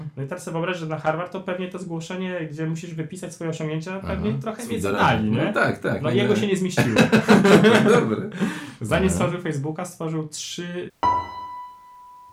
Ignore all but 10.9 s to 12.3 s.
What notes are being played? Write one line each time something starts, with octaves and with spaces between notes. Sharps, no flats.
B5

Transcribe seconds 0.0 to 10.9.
No i teraz sobie wyobraź, że na Harvard to pewnie to zgłoszenie, gdzie musisz wypisać swoje osiągnięcia, pewnie Aha. trochę Swój więcej dali, nie? No tak, tak. No nie, jego nie. się nie zmieściło. Dobre. Zanim Aha. stworzył Facebooka, stworzył trzy